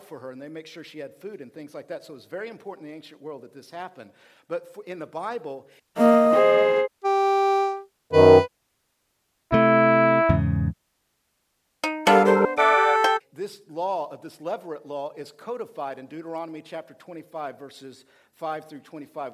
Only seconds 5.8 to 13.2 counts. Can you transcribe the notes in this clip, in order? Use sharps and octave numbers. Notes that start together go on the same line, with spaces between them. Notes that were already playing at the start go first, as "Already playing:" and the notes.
A#3 D#5
G#4 C5
G4
F#2 D#3 B4
C3 A3 E4
E2 G#2 C#3
D#4
G3 B3 D4 A4 A#4 F5
C5
A4 D5 E5 F#5 D6
G4
G5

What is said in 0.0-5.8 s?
for her and they make sure she had food and things like that. So it was very important in the ancient world that this happened. But in the Bible,